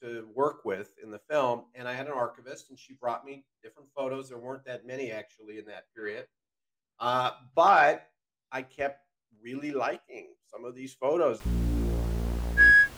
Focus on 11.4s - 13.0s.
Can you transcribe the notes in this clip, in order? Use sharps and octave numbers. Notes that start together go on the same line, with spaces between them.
A#1
G#6